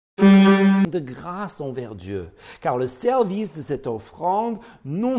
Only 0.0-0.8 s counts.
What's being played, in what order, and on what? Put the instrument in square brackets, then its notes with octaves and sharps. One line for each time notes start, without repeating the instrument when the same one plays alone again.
[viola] G3